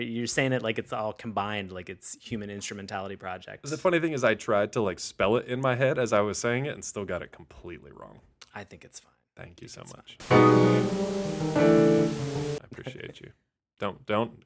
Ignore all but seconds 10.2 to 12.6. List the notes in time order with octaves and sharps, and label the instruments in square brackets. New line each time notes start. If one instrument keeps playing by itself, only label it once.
[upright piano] B2 G#3 B3 D#4 [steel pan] G3
[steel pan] G3
F3
F#3
G3
G#3
G3
G#3
G3
D#3
D#3
[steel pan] D3 [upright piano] E3 A3 D4
[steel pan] C#3
D3
C#3
D3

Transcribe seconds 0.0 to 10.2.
you're saying it like it's all combined, like it's human instrumentality projects. The funny thing is, I tried to like spell it in my head as I was saying it, and still got it completely wrong. I think it's fine. Thank you so much.